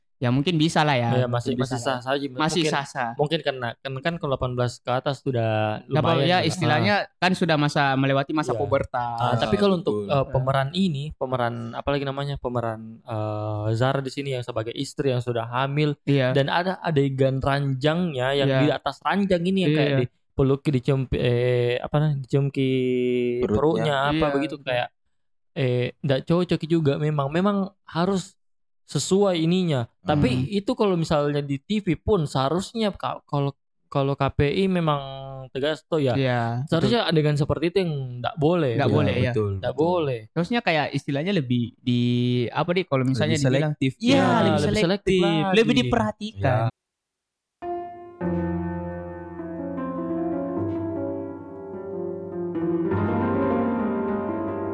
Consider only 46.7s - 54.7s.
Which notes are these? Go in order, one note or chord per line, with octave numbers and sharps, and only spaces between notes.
F4
F2 E3
E4
C#4
C4
E4
E4
F4
C#4
E4
F4
G2 E3 E4
E4
C#4
G3
F3
F3
E3
F3
G3
G2 E3
G#3
A#3
C4
C#4
C4
A#3
G#3
G#3
E4
E4